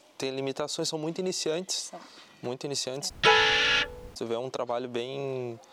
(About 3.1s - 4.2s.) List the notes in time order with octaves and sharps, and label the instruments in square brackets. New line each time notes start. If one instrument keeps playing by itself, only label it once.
[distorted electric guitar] C#4 D4 [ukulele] A4 B4 G#5